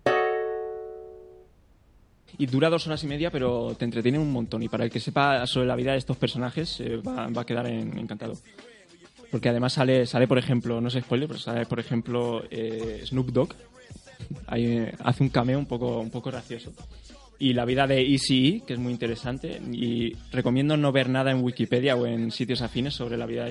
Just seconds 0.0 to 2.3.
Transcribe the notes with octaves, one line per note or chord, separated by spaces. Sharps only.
F#4 A4 C#5 D#5 F#5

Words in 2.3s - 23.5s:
Y dura dos horas y media, pero te entretiene un montón. Y para el que sepa sobre la vida de estos personajes, eh, va, va a quedar en- encantado. Porque además sale, sale por ejemplo, no sé spoiler, pero sale por ejemplo eh, Snoop Dogg. Ahí eh, hace un cameo un poco, un poco gracioso. Y la vida de Easy, que es muy interesante. Y recomiendo no ver nada en Wikipedia o en sitios afines sobre la vida de